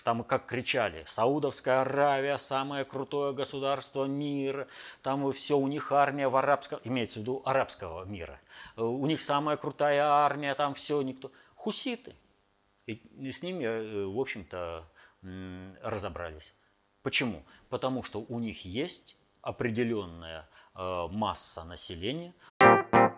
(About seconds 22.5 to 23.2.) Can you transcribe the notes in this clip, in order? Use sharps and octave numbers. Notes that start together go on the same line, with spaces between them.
A#2 G3 C4 G4
A#2 G3 C4